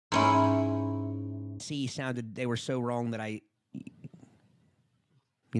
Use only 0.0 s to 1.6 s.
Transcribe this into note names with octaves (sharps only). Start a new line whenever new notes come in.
G#2 C#4 E4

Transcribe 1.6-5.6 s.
C sounded they were so wrong that I, you